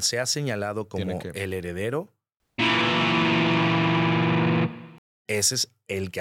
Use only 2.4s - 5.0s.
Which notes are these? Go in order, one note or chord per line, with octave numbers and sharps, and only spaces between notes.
A#2 E3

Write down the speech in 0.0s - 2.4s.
sea señalado como que- el heredero,